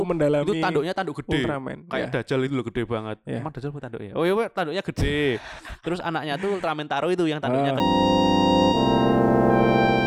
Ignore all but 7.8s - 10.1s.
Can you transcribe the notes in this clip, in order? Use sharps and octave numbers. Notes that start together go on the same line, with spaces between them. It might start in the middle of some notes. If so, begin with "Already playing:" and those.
Already playing: G2 F3 C4 A#5
C2 A#2 A3 C4
G5